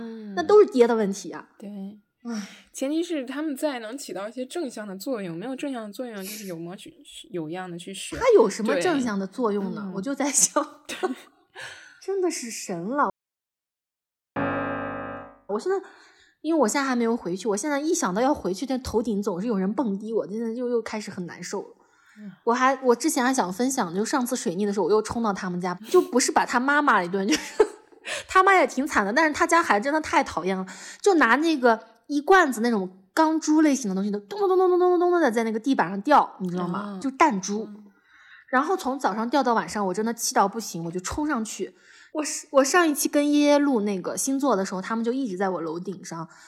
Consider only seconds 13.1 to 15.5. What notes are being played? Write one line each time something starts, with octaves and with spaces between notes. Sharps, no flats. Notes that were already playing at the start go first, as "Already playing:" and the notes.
G1 C#4